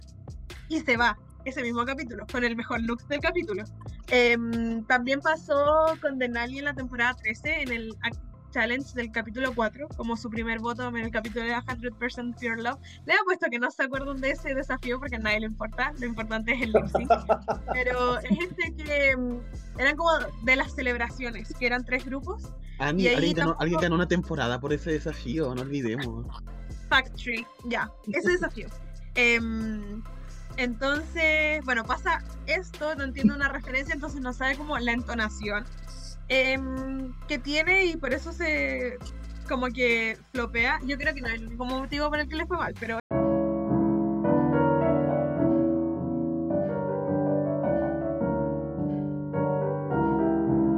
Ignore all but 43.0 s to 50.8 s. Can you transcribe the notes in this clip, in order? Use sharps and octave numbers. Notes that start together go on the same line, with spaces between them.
C#2 C#3 E3 C#5 E5
C#2 C#3 E3
E2 D3 B4 D5
A#4 C#5
E2 D3 C#5 E5
D5 F#5
E2 C#3 E3 C#5 E5
E2 C#3 E3
G2 D3 D5 F#5
A#4 C#5
G4 B4
C#5
G2 D3 G4 B4
B4 D5
C#5 E5
D2 C#3 E3 D5 F#5
D5 F#5
C#5 E5
D2 C#3 E3 A#4 C#5
G2 D3
G2 D3 A#4 C#5
G4 B4
C#2 C#3 E3 F#4 A#4
E4 G4
C#2 C#3 E3